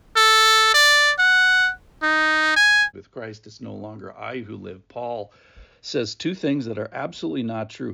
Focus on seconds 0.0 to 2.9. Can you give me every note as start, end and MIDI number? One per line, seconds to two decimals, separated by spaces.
0.16 0.70 69
0.74 1.12 74
1.19 1.71 78
2.03 2.55 63
2.56 2.84 80